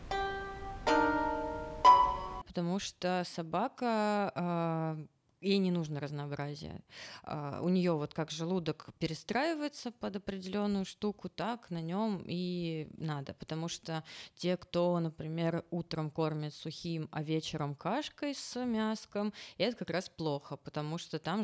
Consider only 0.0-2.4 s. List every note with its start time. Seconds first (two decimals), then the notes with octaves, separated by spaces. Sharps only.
0.11 G4
0.87 D4 D#4 A#4
1.85 F#3 B5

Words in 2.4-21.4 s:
потому что собака а, ей не нужно разнообразие. А, у нее вот как желудок перестраивается под определенную штуку, так на нем и надо. Потому что те, кто, например, утром кормит сухим, а вечером кашкой с мяском, это как раз плохо, потому что там